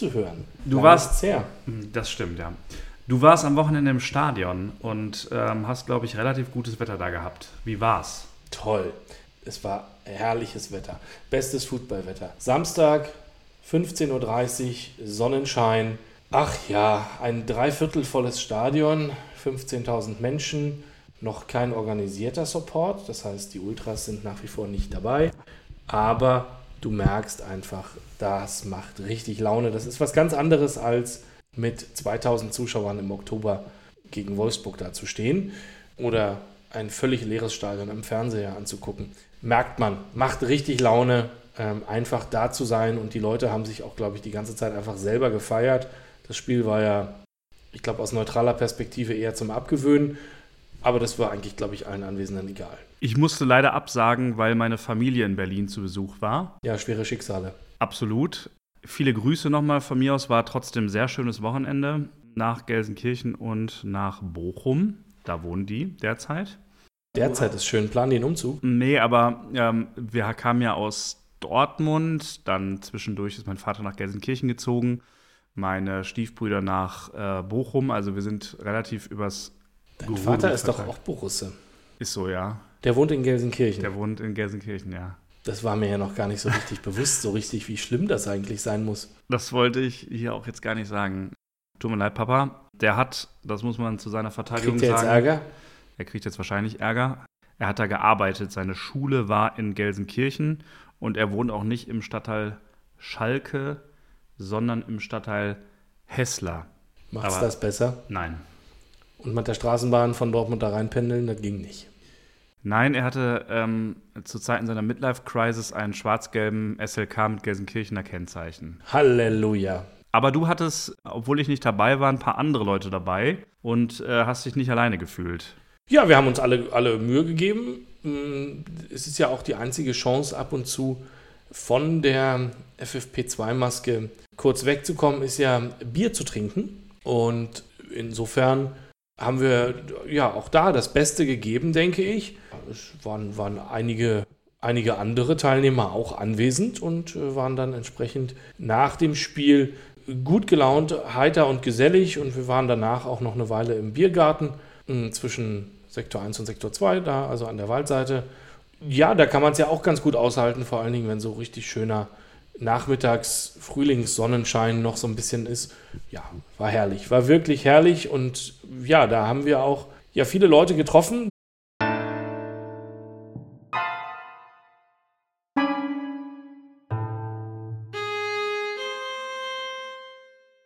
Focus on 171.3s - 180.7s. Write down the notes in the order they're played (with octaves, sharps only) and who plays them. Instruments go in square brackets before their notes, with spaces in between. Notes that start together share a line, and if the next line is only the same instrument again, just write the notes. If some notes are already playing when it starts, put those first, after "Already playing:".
[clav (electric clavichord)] A2 A3 D4 D#4 A5
[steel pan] F5 F#5 A5 B5 C6 D#6
C#4 D4 G#5 B5 D6
[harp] A2
[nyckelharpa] G#4
C5